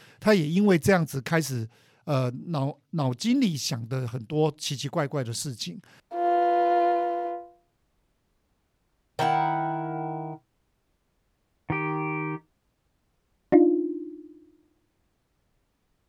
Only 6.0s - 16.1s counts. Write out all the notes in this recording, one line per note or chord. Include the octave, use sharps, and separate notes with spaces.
F4 B4
D#3 E4 A#4 F#5
D#3 G4
D4 D#4 F4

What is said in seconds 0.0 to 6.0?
他也因为这样子开始呃脑脑筋里想的很多奇奇怪怪的事情，